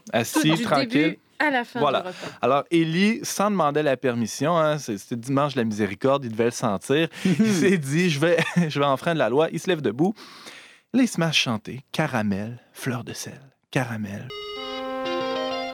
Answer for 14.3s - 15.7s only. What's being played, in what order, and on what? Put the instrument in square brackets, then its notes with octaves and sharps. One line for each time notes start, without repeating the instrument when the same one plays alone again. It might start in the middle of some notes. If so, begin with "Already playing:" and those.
Already playing: [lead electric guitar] G#4
[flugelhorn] C4
[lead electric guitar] F4
A#4
D#5
F5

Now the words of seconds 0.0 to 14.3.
Assis, du tranquille. début à la fin Voilà. du repas. Alors, Élie, sans demander la permission, hein, c'était dimanche de la miséricorde, il devait le sentir. Il s'est dit, je vais, je vais enfreindre la loi. Il se lève debout. Là, il se met à chanter Caramel, fleur de sel. Caramel,